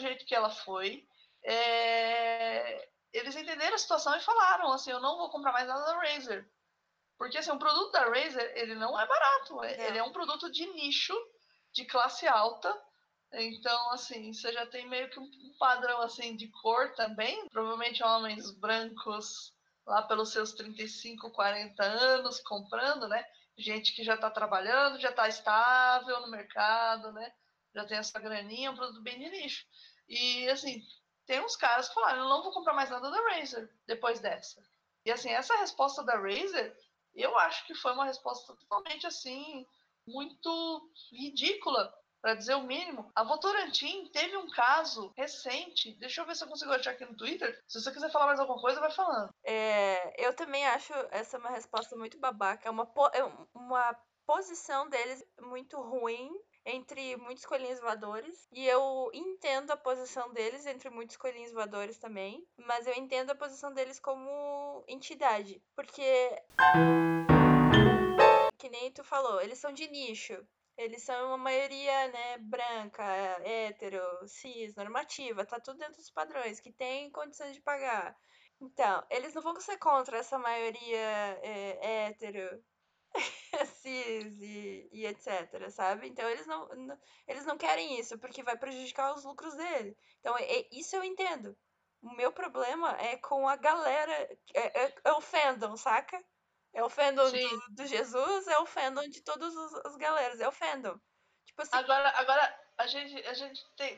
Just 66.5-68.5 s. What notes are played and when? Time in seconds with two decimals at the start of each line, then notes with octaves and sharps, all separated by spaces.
66.59 F#5 A5 C6 G6
66.74 E3
67.29 B1 B2 D3 D#3
67.70 C2 A2 G#3 A6 G7
67.86 F#4
68.18 A4 C5 C#5 D#5 G#5 A5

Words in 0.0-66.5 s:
jeito que ela foi. É, eles entenderam a situação e falaram assim, eu não vou comprar mais nada da Razer. Porque assim, o produto da Razer, ele não é barato. é- Não. Ele é um produto de nicho, de classe alta. Então, assim, você já tem meio que um um padrão assim de cor também. Provavelmente homens brancos lá pelos seus 35, 40 anos comprando, né? Gente que já está trabalhando, já está estável no mercado, né? Já tem essa graninha, é um produto bem de nicho. E assim, tem uns caras que falaram, eu não vou comprar mais nada da Razer depois dessa. E assim, essa resposta da Razer, eu acho que foi uma resposta totalmente assim, muito ridícula, para dizer o mínimo. A Votorantim teve um caso recente, deixa eu ver se eu consigo achar aqui no Twitter. Se você quiser falar mais alguma coisa, vai falando. É, eu também acho essa uma resposta muito babaca. É uma, é um- uma posição deles muito ruim entre muitos coelhinhos voadores. E eu entendo a posição deles entre muitos coelhinhos voadores também. Mas eu entendo a posição deles como entidade. Porque,